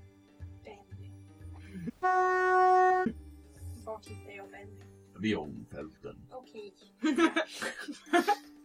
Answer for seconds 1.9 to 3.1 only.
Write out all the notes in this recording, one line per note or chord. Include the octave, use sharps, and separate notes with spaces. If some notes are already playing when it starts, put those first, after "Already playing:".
F#4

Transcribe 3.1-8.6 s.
Vart hittar jag Benny? Vid ångfälten. Okej.